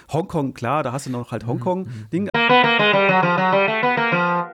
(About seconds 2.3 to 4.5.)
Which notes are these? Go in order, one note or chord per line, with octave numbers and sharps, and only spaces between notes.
A#3
B3
A#3
G#3
G3
F#3
F3
F#3
G3
A3
B3
A#3
F3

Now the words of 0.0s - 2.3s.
Hongkong, klar, da hast du noch halt mhm, Hongkong-Ding, mhm.